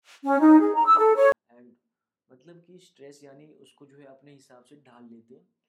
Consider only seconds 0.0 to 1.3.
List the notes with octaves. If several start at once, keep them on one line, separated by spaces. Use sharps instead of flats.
C#4
D#4
G#4
A#5
E6
A4
C#5